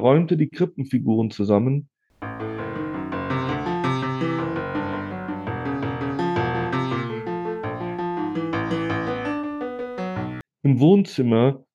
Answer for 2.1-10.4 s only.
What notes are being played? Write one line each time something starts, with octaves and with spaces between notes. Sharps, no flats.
A1
A2
F#1
D#3
F#2
F#1
C3
D2
F3
C3
C3
E3
F#1
F#1
G2
G1
F#3
G2
E1
C#3
E1
C#3
F3
E1
F3
C3
A#2
A3
F3
A3
A#1
F3
F3
G#2
E3
A1
E3
A1
B3
D4
D4
B3
B3
F#3
B1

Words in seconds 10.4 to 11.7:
im Wohnzimmer